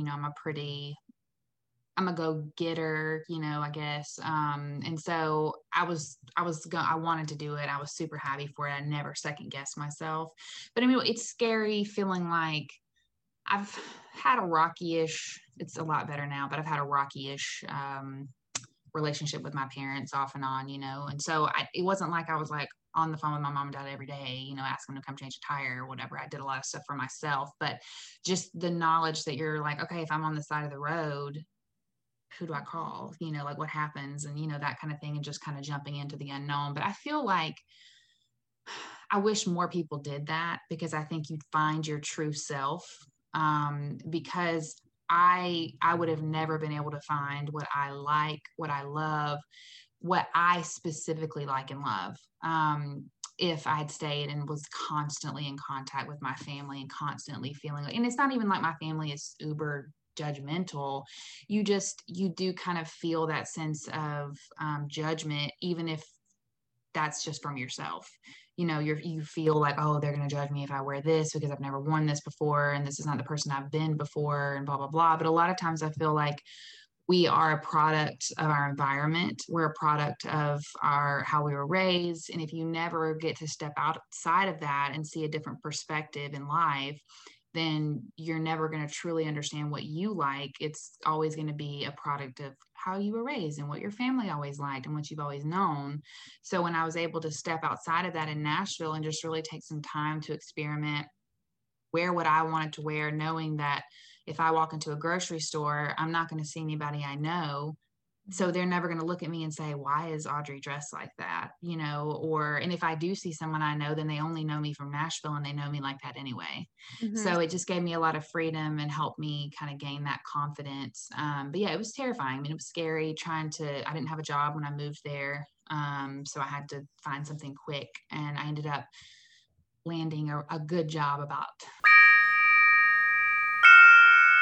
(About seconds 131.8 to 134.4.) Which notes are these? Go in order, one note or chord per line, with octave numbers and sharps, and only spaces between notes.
D#6 G#6 A#6 D7
F6 F#6 C#7 E7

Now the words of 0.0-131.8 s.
You know, I'm a pretty, I'm a go getter, you know, I guess. Um, and so I was, I was going, I wanted to do it. I was super happy for it. I never second guessed myself. But I mean, it's scary feeling like I've had a rocky-ish. It's a lot better now, but I've had a rocky-ish um, relationship with my parents off and on, you know. And so I, it wasn't like I was like on the phone with my mom and dad every day, you know, asking them to come change a tire or whatever. I did a lot of stuff for myself, but just the knowledge that you're like, okay, if I'm on the side of the road, who do I call? You know, like what happens, and you know that kind of thing, and just kind of jumping into the unknown. But I feel like I wish more people did that because I think you'd find your true self um, because I I would have never been able to find what I like, what I love, what I specifically like and love. Um, if I had stayed and was constantly in contact with my family and constantly feeling and it's not even like my family is uber judgmental you just you do kind of feel that sense of um, judgment even if that's just from yourself. You know you're you feel like oh they're going to judge me if i wear this because i've never worn this before and this is not the person i've been before and blah blah blah. But a lot of times i feel like we are a product of our environment. We're a product of our how we were raised. And if you never get to step outside of that and see a different perspective in life then you're never going to truly understand what you like. It's always going to be a product of how you were raised and what your family always liked and what you've always known. So when I was able to step outside of that in Nashville and just really take some time to experiment, wear what I wanted to wear, knowing that if I walk into a grocery store, I'm not going to see anybody I know so they're never going to look at me and say why is audrey dressed like that? You know or and if i do see someone i know then they only know me from nashville and they know me like that anyway. Mm-hmm. so it just gave me a lot of freedom and helped me kind of gain that confidence. Um, but yeah it was terrifying. I mean it was scary trying to i didn't have a job when i moved there um, so i had to find something quick and i ended up landing a, a good job about